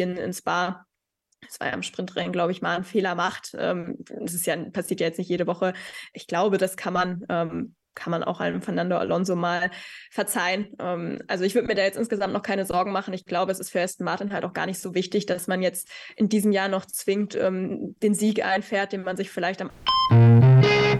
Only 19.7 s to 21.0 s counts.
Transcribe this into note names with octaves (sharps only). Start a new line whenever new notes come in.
C6
A#2
C3
C2 G#4